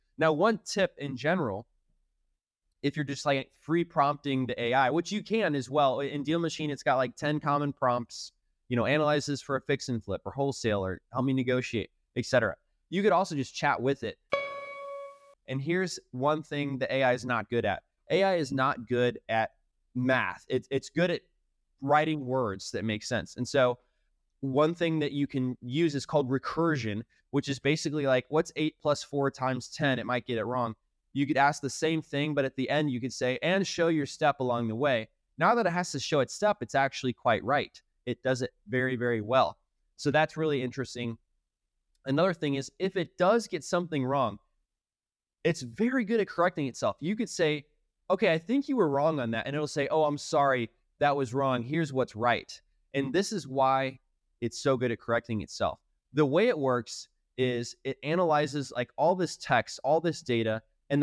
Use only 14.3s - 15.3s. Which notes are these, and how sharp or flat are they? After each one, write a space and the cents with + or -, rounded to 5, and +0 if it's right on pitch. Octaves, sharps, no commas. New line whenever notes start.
C#5 +20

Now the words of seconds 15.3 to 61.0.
And here's one thing the AI is not good at. AI is not good at math. It's it's good at writing words that make sense. And so one thing that you can use is called recursion, which is basically like what's eight plus four times 10? It might get it wrong. You could ask the same thing, but at the end, you could say, and show your step along the way. Now that it has to show its step, it's actually quite right. It does it very, very well. So that's really interesting. Another thing is if it does get something wrong, it's very good at correcting itself. You could say, okay, I think you were wrong on that. And it'll say, oh, I'm sorry, that was wrong. Here's what's right. And this is why it's so good at correcting itself. The way it works is it analyzes like all this text, all this data, and